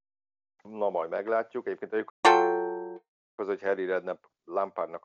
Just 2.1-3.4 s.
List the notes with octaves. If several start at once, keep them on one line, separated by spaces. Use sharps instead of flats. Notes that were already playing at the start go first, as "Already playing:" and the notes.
F#3 F4 A4 G5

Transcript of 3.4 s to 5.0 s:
az, hogy Harry Redknapp Lampardnak